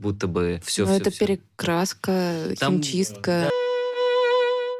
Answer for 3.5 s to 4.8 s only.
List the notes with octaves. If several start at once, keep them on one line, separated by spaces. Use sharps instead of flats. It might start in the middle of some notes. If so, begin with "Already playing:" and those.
Already playing: B4
B4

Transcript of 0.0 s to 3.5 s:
будто бы все... Ну, это перекраска, Там, химчистка.